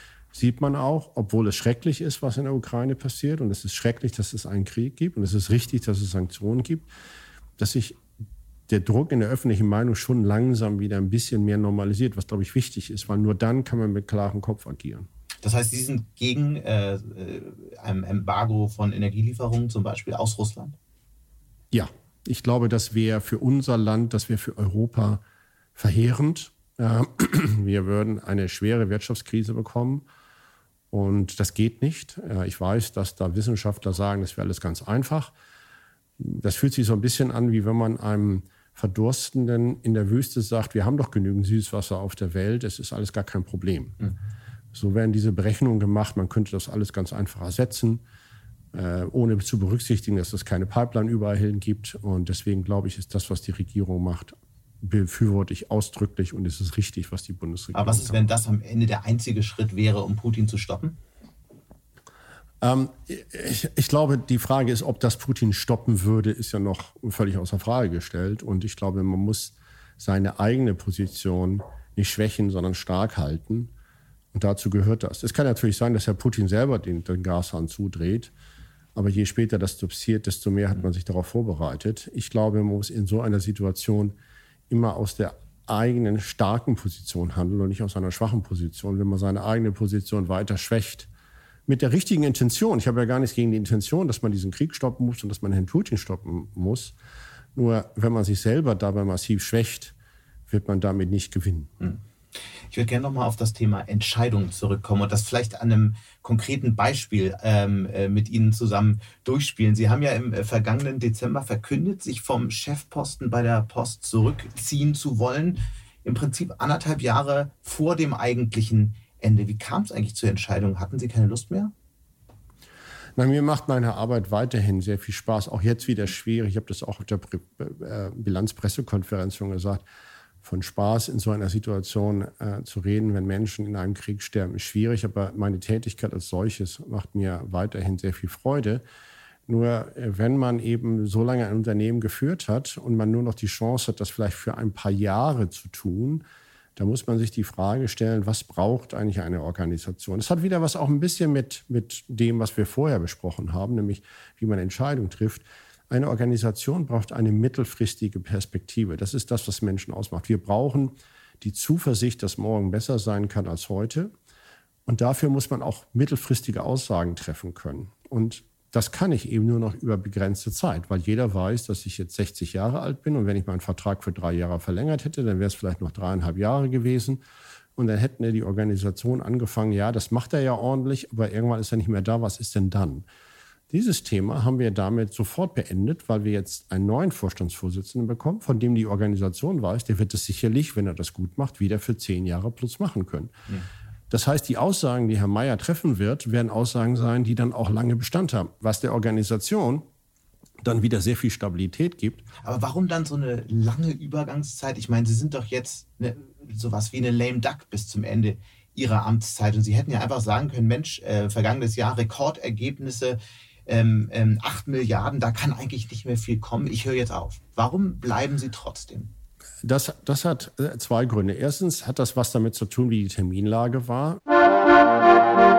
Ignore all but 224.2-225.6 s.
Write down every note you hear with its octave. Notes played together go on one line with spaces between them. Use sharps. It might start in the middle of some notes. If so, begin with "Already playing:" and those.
D4 F4
G3
D4 F4
A#2
G3 A#3 F4
A#2
G3 A#3 F4